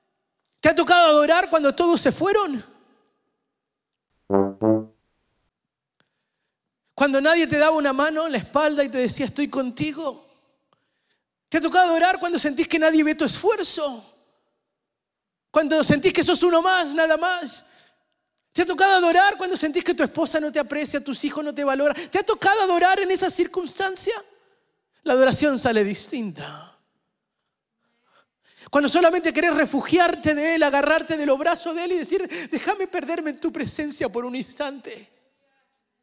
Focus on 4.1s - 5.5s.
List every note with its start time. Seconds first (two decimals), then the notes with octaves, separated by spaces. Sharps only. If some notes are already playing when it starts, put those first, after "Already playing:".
4.31 G2
4.62 A2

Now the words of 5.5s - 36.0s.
Cuando nadie te daba una mano en la espalda y te decía estoy contigo. ¿Te ha tocado adorar cuando sentís que nadie ve tu esfuerzo? Cuando sentís que sos uno más, nada más. ¿Te ha tocado adorar cuando sentís que tu esposa no te aprecia, tus hijos no te valoran? ¿Te ha tocado adorar en esa circunstancia? La adoración sale distinta. Cuando solamente querés refugiarte de Él, agarrarte de los brazos de Él y decir, déjame perderme en tu presencia por un instante.